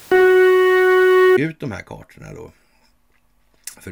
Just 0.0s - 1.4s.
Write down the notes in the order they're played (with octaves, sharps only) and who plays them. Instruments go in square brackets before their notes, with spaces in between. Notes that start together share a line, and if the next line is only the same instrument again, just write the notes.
[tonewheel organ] F#4